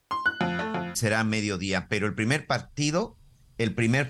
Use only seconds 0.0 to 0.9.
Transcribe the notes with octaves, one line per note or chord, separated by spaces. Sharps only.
C6
F#6
F2
A3
F2